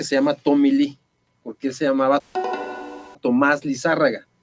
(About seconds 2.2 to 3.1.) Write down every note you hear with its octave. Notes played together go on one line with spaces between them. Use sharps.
F#4
B4
D4